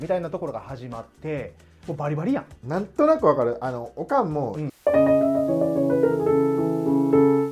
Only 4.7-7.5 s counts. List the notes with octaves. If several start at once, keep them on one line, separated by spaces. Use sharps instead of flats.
D5
C#3 D#5
D#5
C#3 E5
D#5
E3 C#5
D5
C#3 C#5
B4
E3 A#4
A4
G#4
C#3 A4
E3
C#3
C#3 A4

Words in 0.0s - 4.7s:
みたいなところが始まってもうバリバリやん。なんとなくわかる。あのおかんもうん。